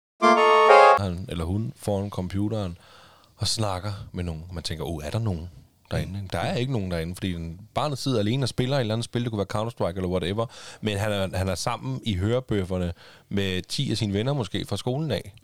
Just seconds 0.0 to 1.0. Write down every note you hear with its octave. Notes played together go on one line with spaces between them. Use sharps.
A3 A#3 F4 C6 D6
A4 D#5 A#5 C#6
G#4 C5 C#5 D#5 F5 G5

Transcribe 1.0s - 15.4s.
han eller hun foran computeren og snakker med nogen. Man tænker, oh, er der nogen derinde? Der er ikke nogen derinde, fordi den, barnet sidder alene og spiller et eller andet spil, det kunne være Counter-Strike eller whatever, men han er, han er sammen i hørebøfferne med 10 af sine venner måske fra skolen af.